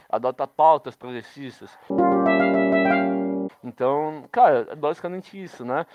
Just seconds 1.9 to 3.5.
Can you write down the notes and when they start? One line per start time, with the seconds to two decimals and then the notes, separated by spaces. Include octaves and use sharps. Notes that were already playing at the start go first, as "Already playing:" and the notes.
Already playing: A#2 G3 C#4
1.98 F4
2.12 G4
2.26 E5
2.40 F5
2.54 E5
2.72 E5
2.85 G5
2.91 F5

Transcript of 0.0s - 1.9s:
Adota pautas progressistas.